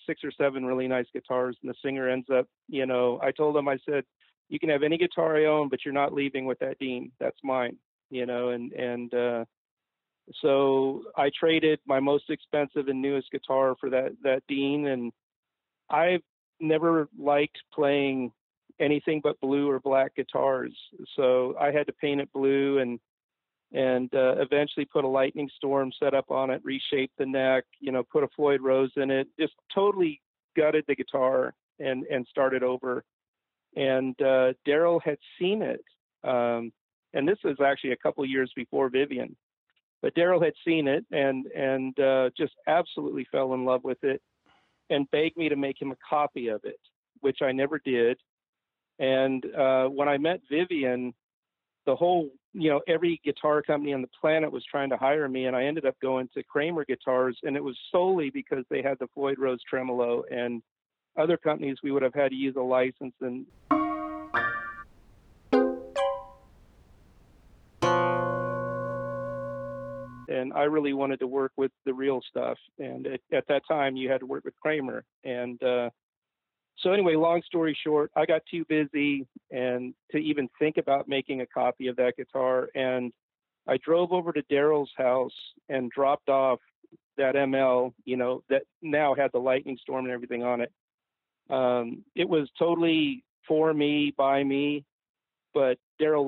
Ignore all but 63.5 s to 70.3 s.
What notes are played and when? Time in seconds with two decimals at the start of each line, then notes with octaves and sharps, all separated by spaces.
63.71 D#4 F5 C#6
64.34 D6 F6 G6 A6 A#6
65.53 C4 F4 G#4 B4 C5
65.96 C#5 G5 B5 C6
67.82 B2 F3 C#5 C6 C#6 F#6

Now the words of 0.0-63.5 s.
six or seven really nice guitars. And the singer ends up, you know, I told him, I said, you can have any guitar I own, but you're not leaving with that Dean. That's mine, you know. And and uh, so I traded my most expensive and newest guitar for that that Dean, and I've never liked playing anything but blue or black guitars. So I had to paint it blue and and uh, eventually put a lightning storm setup on it, reshape the neck, you know, put a Floyd Rose in it, just totally gutted the guitar and and started over. And uh, Darrell had seen it, um, and this was actually a couple years before Vivian, but Darrell had seen it and and uh, just absolutely fell in love with it, and begged me to make him a copy of it, which I never did. And uh, when I met Vivian, the whole you know every guitar company on the planet was trying to hire me and i ended up going to kramer guitars and it was solely because they had the floyd rose tremolo and other companies we would have had to use a license and